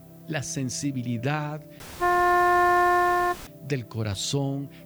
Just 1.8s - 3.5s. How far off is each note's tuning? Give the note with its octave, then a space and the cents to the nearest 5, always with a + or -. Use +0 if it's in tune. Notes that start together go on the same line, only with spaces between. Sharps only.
F4 +25